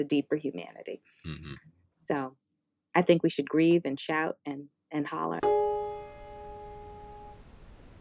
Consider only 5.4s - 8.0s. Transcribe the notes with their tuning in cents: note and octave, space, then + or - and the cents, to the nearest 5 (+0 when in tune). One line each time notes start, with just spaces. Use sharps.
G#4 +0 D5 +0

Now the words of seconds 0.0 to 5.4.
deeper humanity. Mm-hmm. So I think we should grieve and shout and, and holler